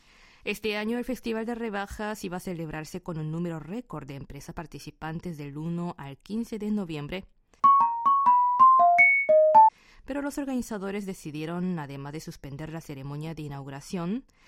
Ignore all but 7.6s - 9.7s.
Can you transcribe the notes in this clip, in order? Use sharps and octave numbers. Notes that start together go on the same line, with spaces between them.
C#6
A#5
C#6
B5
C6
F5
C#7
D#5
A5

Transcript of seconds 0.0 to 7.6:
Este año el Festival de Rebajas iba a celebrarse con un número récord de empresas participantes del 1 al 15 de noviembre,